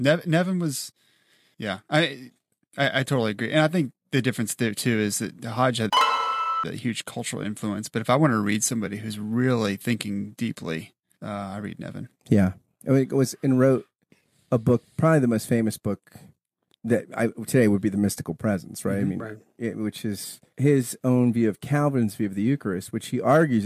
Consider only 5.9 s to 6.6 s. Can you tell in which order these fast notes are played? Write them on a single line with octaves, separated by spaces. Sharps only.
B5 C6 E6